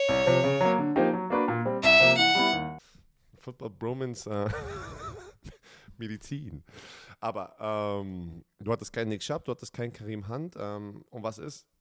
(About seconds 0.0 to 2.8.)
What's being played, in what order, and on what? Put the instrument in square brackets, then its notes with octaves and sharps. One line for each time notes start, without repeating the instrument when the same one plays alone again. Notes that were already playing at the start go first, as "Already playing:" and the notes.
Already playing: [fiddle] C#5
[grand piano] C2
C3 F3
C#3
F#3 A#3
D3
F3 A#3 D#4 G4
F#3
A#3 D4 F#4 B4
A#2
G3 C4
[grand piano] C2 [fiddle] E5
[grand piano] C3 F3 A#3
[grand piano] E3 [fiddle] F#5
[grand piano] G3 B3 E4
D#2